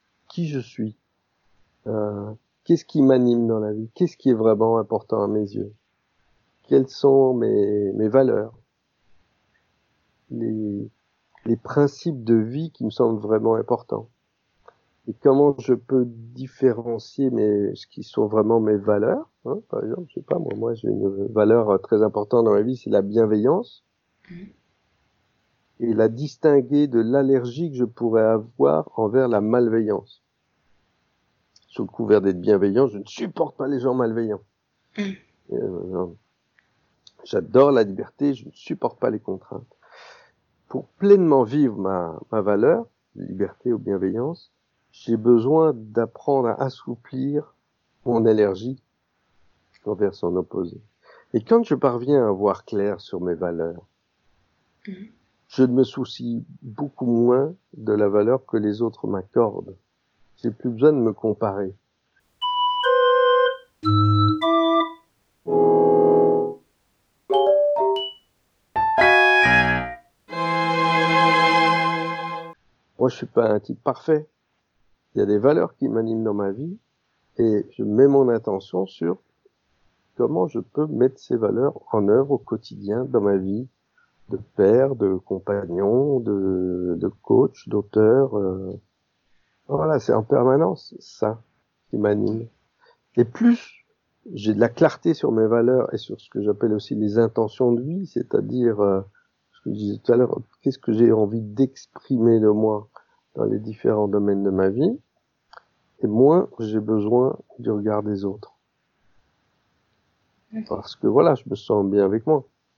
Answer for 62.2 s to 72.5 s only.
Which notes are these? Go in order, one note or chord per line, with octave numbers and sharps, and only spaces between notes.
B5
B4 C5 C6
G#2 E6
E4 E5 D6
B2 D#3 E3 C4 G#4
G4 G#4 C#5 F5 G#5 G7
D5
G4 E5 A#5
F#7
A5
F#4 D#5 F5 G#5 B5 B6
B1 A#6 D7
E3 C5 G#5 C6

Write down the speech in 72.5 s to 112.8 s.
Moi, je suis pas un type parfait. Il y a des valeurs qui m'animent dans ma vie et je mets mon attention sur comment je peux mettre ces valeurs en œuvre au quotidien dans ma vie de père, de compagnon, de, de coach, d'auteur. Euh. Voilà, c'est en permanence ça qui m'anime. Et plus j'ai de la clarté sur mes valeurs et sur ce que j'appelle aussi les intentions de vie, c'est-à-dire euh, ce que je disais tout à l'heure, qu'est-ce que j'ai envie d'exprimer de moi dans les différents domaines de ma vie, et moins j'ai besoin du regard des autres. Parce que voilà, je me sens bien avec moi.